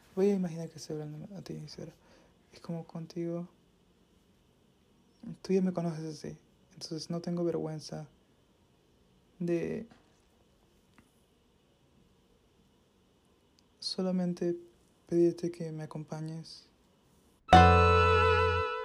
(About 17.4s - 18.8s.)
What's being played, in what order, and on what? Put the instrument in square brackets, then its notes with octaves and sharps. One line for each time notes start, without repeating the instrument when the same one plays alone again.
[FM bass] F2 [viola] A4 B4 [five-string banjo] C5 D5 F#5 [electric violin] E6